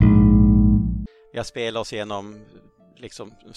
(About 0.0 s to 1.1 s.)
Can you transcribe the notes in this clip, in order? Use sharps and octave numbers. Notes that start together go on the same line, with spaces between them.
A#1 G#2